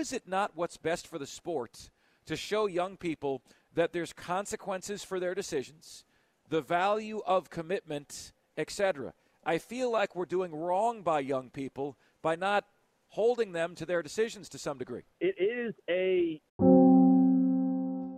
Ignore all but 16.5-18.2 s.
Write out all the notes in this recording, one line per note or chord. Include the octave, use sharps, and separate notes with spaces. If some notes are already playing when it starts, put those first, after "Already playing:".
F#3 C4